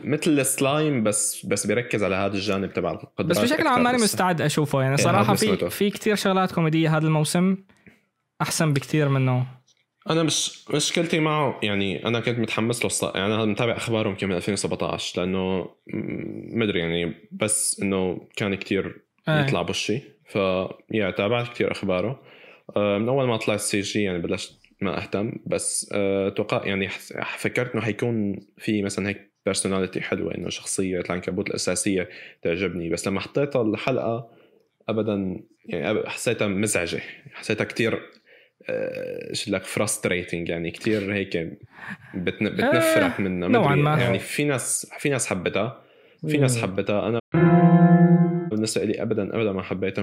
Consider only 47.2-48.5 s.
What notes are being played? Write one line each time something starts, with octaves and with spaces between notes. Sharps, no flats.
E3 F3 F4